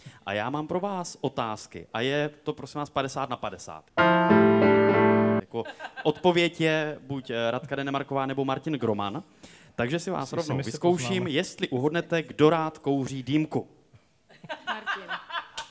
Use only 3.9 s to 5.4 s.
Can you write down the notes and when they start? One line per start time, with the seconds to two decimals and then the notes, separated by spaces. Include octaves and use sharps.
3.97 F3 E4
4.29 A2 G3
4.61 G3 D4
4.88 G3
4.94 A2 A3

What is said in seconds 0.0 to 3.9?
A já mám pro vás otázky. A je to prosím vás 50 na 50.